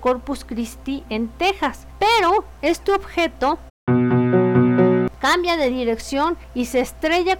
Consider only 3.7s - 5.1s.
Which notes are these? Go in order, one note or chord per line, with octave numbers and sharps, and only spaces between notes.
B2
B2
F#3
B2
F#3